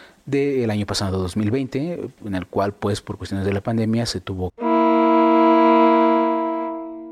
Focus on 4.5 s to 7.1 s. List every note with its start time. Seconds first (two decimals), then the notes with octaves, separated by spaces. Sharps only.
4.61 A#3 E4